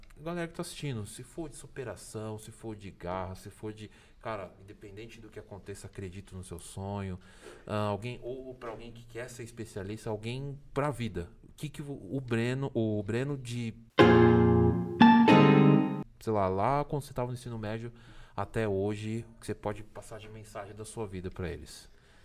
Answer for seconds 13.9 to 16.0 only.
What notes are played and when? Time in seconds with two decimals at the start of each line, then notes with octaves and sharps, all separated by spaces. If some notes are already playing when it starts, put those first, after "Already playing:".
13.99 F2 A#2 F4 G#4 C5
15.01 A#3 A5
15.28 D3 G3 G#3 C4 D#4 A4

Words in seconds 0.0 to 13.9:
galera que tá assistindo, se for de superação, se for de garra, se for de, cara, independente do que aconteça, acredito no seu sonho, ah, alguém ou para alguém que quer ser especialista, alguém pra vida. O que que o Breno, o Breno de,